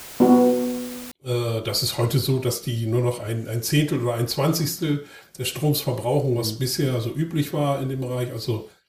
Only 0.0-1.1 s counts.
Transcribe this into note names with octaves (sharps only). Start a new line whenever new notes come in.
B3 F#4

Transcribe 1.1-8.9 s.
Das ist heute so, dass die nur noch ein, ein Zehntel oder ein Zwanzigstel des Stroms verbrauchen, was mhm. bisher so üblich war in dem Bereich. Also